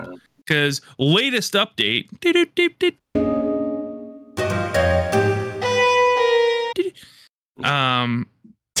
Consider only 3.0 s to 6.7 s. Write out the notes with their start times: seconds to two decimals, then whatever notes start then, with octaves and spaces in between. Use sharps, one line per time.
3.15 A#3 C#4 D4 G#4 D#5
4.37 G2 F#4 D#5
4.50 F3
4.74 F2 C#5 D#5
5.12 G#2 G4
5.61 B4
6.17 A#4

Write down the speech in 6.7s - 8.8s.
um,